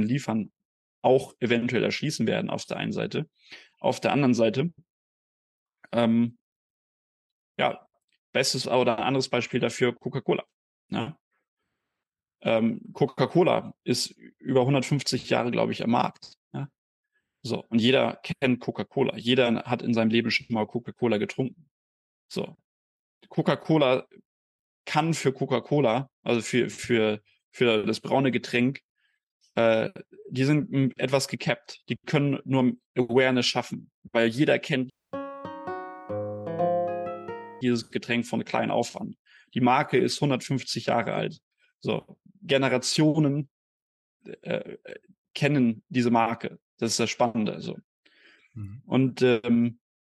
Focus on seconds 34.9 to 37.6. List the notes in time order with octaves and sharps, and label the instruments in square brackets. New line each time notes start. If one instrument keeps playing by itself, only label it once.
[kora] C#4
D#4
F#4
G#2
E3
F3
G#4
E5
A#4